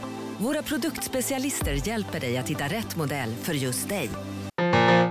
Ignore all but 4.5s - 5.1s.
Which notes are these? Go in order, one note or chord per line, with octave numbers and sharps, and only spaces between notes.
F3
A#2
F3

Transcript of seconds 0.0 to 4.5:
Våra produktspecialister hjälper dig att hitta rätt modell för just dig.